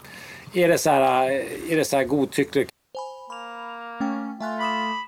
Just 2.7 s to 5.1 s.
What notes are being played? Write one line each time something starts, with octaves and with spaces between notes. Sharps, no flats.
C5 G#5 B5
A#3 B5 F7
A3 C#4 G5
A3 F4 E5 G#5 F#6
B5 D6 D#6 E7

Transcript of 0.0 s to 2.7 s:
är det så här, är det så här godtyckligt